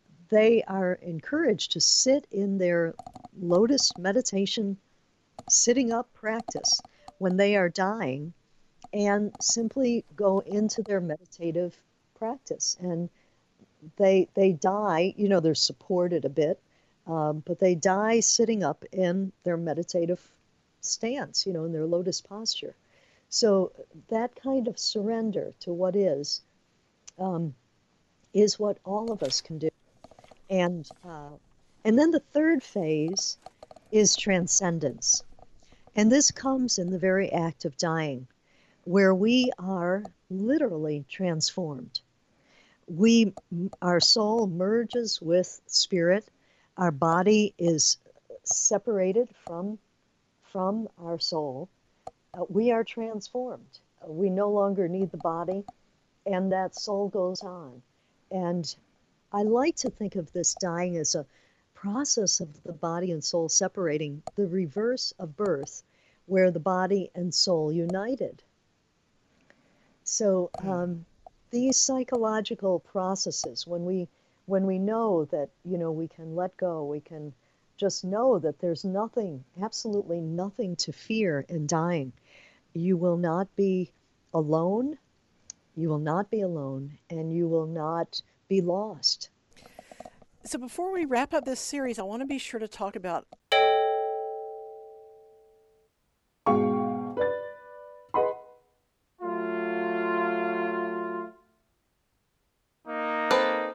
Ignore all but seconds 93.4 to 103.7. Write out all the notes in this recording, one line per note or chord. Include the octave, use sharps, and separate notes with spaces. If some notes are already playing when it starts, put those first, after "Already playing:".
A4 C#5 D#5 G5
G#2 B2 G#3 F5 G5 C#6
B4 D5 A6
G#4 B4 D#5 F#5 B5 C6
F#3 A3 F4
A#3 D#4
C4 A4 B4